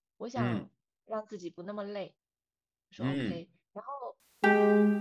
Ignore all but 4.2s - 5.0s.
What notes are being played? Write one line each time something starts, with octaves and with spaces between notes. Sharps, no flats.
G#3 G4